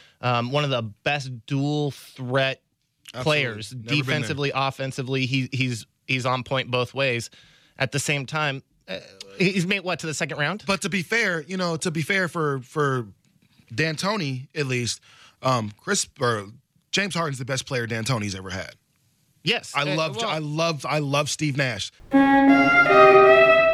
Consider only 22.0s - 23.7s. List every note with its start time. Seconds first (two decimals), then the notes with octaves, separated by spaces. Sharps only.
22.13 C#4
22.51 F5
22.89 G4 D#5
23.26 E5